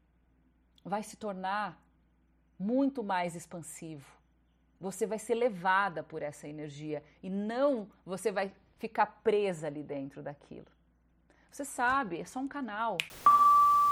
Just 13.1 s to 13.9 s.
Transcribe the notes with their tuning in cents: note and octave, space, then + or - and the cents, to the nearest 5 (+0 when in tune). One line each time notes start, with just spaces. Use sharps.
D6 -20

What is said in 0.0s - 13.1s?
vai se tornar muito mais expansivo. Você vai ser levada por essa energia e não você vai ficar presa ali dentro daquilo. Você sabe, é só um canal.